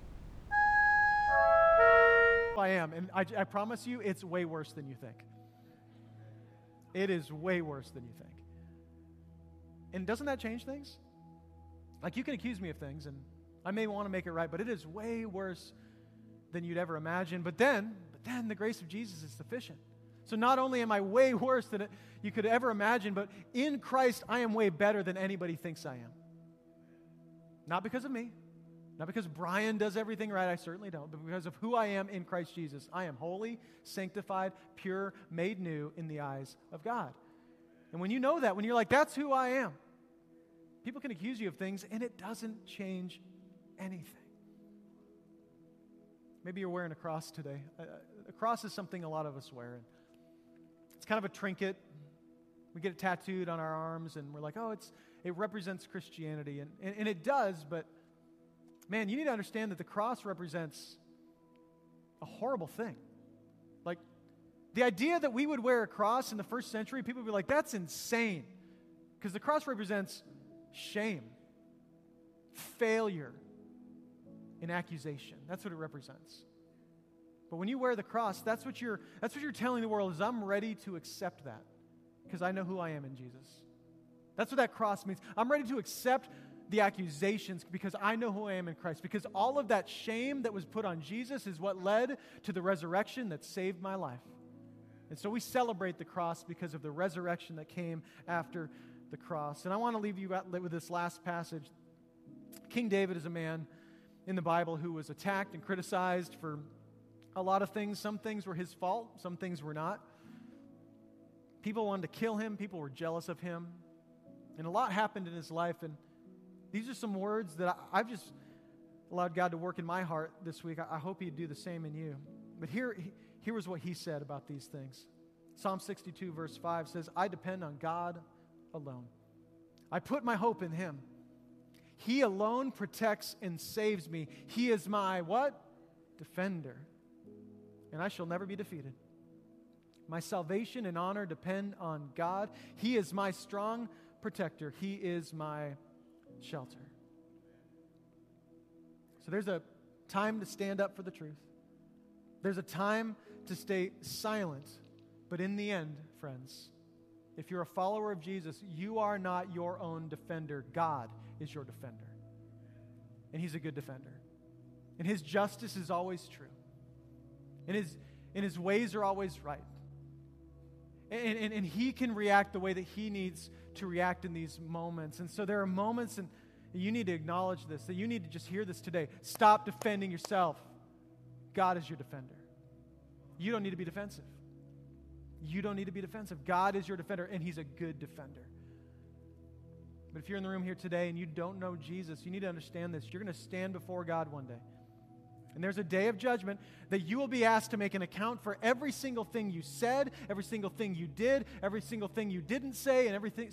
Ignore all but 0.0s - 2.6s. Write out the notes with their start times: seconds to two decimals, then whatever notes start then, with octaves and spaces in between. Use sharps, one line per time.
0.52 G#5
1.30 C#5 E5
1.79 A#4